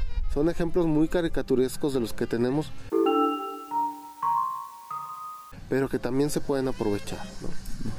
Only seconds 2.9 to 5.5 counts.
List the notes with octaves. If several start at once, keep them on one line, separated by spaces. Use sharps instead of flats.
E4 G4 A4
D4 G5 E6 F7
A#5
A#5 C6 C#6
D#6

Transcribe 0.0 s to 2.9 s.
son ejemplos muy caricaturescos de los que tenemos,